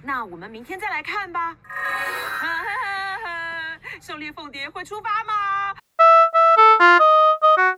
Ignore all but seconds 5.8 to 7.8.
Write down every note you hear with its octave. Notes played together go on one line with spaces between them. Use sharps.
E5
E5
A4
F4
D#5
D#5
F#4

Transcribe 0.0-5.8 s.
那我们明天再来看吧。哈哈哈哈，狩猎凤蝶会出发吗？